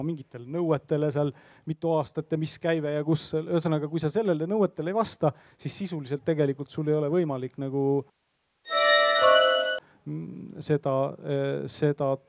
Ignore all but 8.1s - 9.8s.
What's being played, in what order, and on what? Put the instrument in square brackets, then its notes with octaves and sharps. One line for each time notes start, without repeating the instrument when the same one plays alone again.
[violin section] D5 A#6 [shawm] E5
[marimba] C5 D#5 C#6 [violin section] F#6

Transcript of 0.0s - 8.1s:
mingitele nõuetele seal mitu aastat ja mis käive ja kus. ühesõnaga, kui sa sellele nõuetele ei vasta, siis sisuliselt tegelikult sul ei ole võimalik nagu